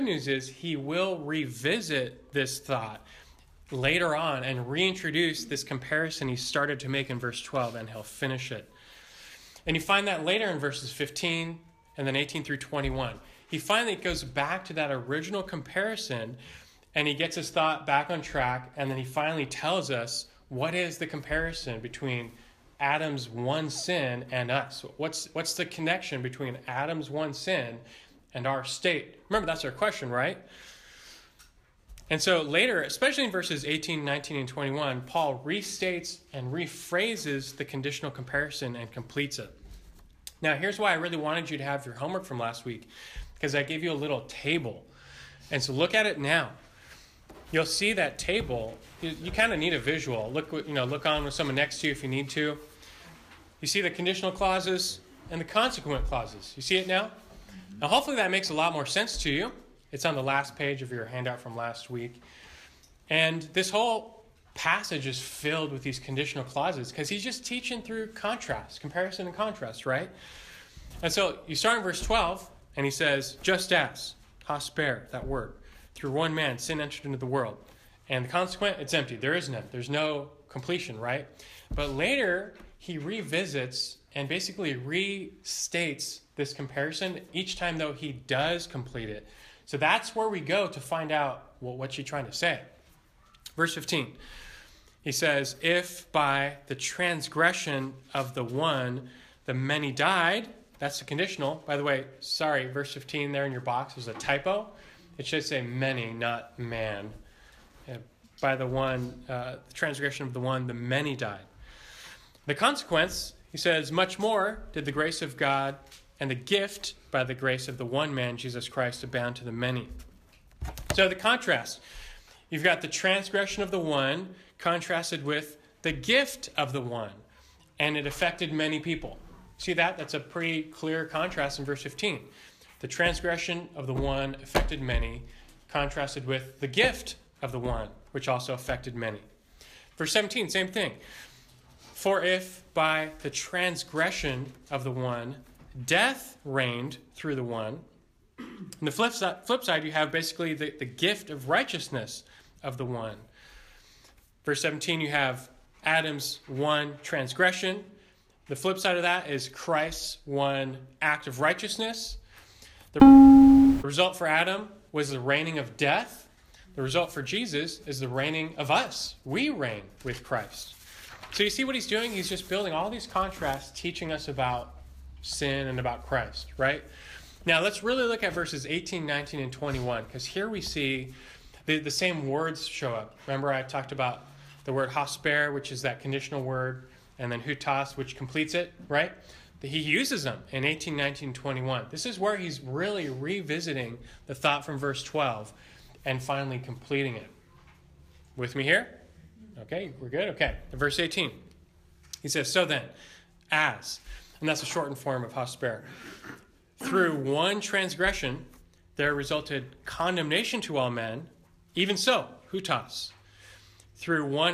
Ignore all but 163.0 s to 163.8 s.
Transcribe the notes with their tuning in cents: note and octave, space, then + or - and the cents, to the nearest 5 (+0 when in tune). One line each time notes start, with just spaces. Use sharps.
C#4 -35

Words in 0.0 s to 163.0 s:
news is he will revisit this thought later on and reintroduce this comparison he started to make in verse 12, and he'll finish it. And you find that later in verses 15 and then 18 through 21. He finally goes back to that original comparison and he gets his thought back on track, and then he finally tells us what is the comparison between Adam's one sin and us. What's what's the connection between Adam's one sin and our state? Remember that's our question, right? And so later, especially in verses 18, 19, and 21, Paul restates and rephrases the conditional comparison and completes it. Now, here's why I really wanted you to have your homework from last week, because I gave you a little table. And so look at it now you'll see that table. You, you kind of need a visual. Look, you know, look on with someone next to you if you need to. You see the conditional clauses and the consequent clauses. You see it now? Now, hopefully, that makes a lot more sense to you. It's on the last page of your handout from last week. And this whole passage is filled with these conditional clauses because he's just teaching through contrast, comparison and contrast, right? And so you start in verse 12, and he says, just as, hosper, that word. Through one man, sin entered into the world. And the consequent, it's empty. There is none. There's no completion, right? But later, he revisits and basically restates this comparison each time, though, he does complete it. So that's where we go to find out well, he trying to say. Verse 15, he says, If by the transgression of the one the many died, that's the conditional. By the way, sorry, verse 15 there in your box was a typo. It should say many, not man. by the one, uh, the transgression of the one, the many died. The consequence, he says, much more did the grace of God and the gift by the grace of the one man, Jesus Christ, abound to the many. So the contrast you've got the transgression of the one contrasted with the gift of the one, and it affected many people. See that? That's a pretty clear contrast in verse 15. The transgression of the one affected many, contrasted with the gift of the one, which also affected many. Verse 17, same thing. For if by the transgression of the one death reigned through the one, on the flip side, flip side you have basically the, the gift of righteousness of the one. Verse 17, you have Adam's one transgression. The flip side of that is Christ's one act of righteousness. The